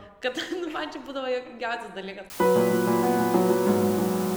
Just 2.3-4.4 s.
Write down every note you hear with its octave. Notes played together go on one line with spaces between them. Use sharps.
F#3 B4
A#2
A#2
A#2
B3
A#2
F#3
F#3
G#2
G#2
F#3